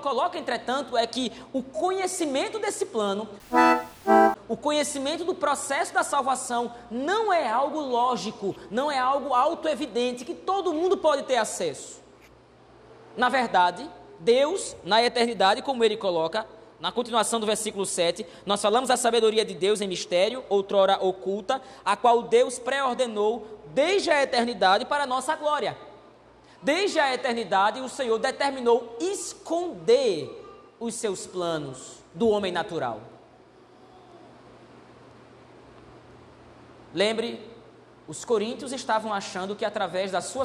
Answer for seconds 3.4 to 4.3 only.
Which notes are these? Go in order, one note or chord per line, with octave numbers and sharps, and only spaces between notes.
B3 E4 B4 E5 A5
A3 E4 G4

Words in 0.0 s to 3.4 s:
coloca, entretanto, é que o conhecimento desse plano,